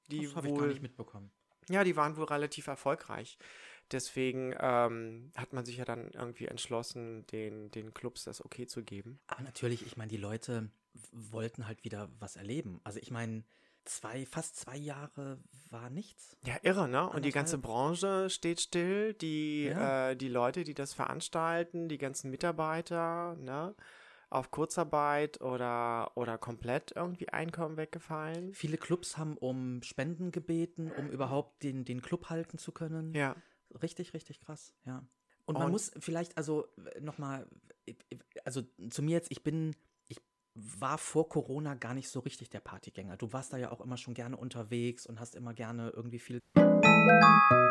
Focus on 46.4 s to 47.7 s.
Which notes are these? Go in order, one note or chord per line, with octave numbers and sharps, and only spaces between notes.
F3 G#3 C4 D4 G#4 B4 D5
E3 G#3 A3 A5 E6 B6 D#7
B4 F5 G6
G#5 C#6 D#6 G#6
B2 D#5 E6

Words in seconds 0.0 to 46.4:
Die Das habe ich gar nicht mitbekommen. ja, die waren wohl relativ erfolgreich. Deswegen ähm, hat man sich ja dann irgendwie entschlossen, den, den Clubs das okay zu geben. Aber natürlich, ich meine, die Leute wollten halt wieder was erleben. Also ich meine, zwei, fast zwei Jahre war nichts. Ja, irre, ne? Und die ganze. Branche steht still. Die, Ja. äh, die Leute, die das veranstalten, die ganzen Mitarbeiter, ne? Auf Kurzarbeit oder, oder komplett irgendwie Einkommen weggefallen. Viele Clubs haben um Spenden gebeten, um überhaupt den, den Club halten zu können. Ja. Richtig, richtig krass, ja. Und man Und- muss vielleicht, also nochmal, also zu mir jetzt, ich bin, war vor Corona gar nicht so richtig der Partygänger. Du warst da ja auch immer schon gerne unterwegs und hast immer gerne irgendwie viel